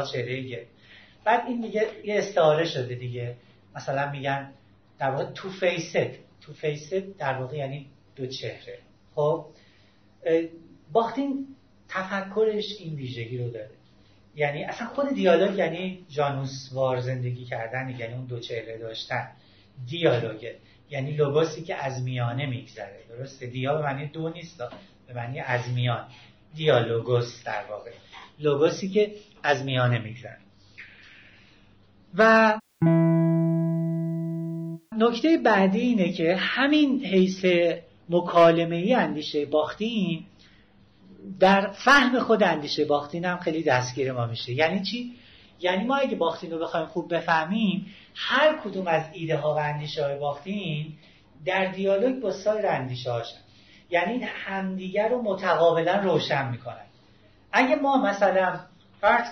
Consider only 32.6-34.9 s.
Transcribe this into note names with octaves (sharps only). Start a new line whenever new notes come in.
E3 E4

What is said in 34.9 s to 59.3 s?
نکته بعدی اینه که همین حیث مکالمه ای اندیشه باختین در فهم خود اندیشه باختین هم خیلی دستگیر ما میشه. یعنی چی؟ یعنی ما اگه باختین رو بخوایم خوب بفهمیم هر کدوم از ایده ها و اندیشه های باختین در دیالوگ با سایر اندیشه هاشن یعنی همدیگر رو متقابلا روشن می‌کنن. اگه ما مثلا فرض